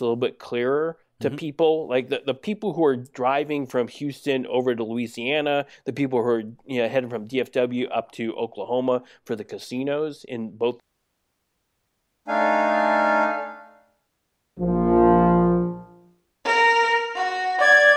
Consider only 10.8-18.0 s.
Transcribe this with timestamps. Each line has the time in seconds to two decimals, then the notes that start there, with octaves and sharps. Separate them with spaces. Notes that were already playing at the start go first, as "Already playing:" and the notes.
12.28 A3 D4 D#4 F5 G#5
14.60 A#1 F3
16.44 A#4
17.14 F#4
17.61 D5 G#6